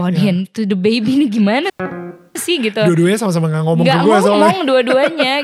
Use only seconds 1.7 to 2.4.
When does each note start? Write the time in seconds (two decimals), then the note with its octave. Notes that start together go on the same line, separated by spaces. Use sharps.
1.80 F#3
1.85 C#4
1.91 F3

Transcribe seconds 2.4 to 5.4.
sih gitu Dua-duanya sama-sama gak ngomong nggak ke gue soalnya. ngomong dua-duanya